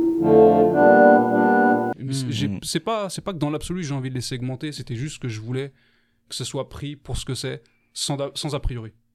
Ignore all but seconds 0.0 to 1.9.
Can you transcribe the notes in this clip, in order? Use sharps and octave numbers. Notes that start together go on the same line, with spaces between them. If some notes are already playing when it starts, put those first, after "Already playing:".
Already playing: E4
F2 D3 F3 A3
A#2 G3 B3 D4
A#2 G3 B3 D4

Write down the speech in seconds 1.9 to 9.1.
Mais c'est- pas, c'est pas que dans l'absolu, j'ai envie de les segmenter, c'était juste que je voulais que ce soit pris pour ce que c'est, sans, sans a priori.